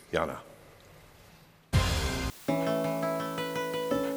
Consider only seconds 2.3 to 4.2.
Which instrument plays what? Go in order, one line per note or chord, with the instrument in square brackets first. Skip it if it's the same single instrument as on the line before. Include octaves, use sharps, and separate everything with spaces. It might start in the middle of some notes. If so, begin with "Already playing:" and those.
[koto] E3 [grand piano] C#4
[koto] A3
E3
E4
A3
B4
B4
B4
[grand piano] C#4 [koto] A4